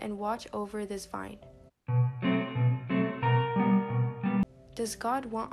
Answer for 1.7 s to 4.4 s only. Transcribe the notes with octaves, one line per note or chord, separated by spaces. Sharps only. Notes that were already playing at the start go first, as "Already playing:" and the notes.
B2
F#3 A3 C4
B2
F#3 A3 C4
B2 A#4 A#5
G3 B3
B2
G3 B3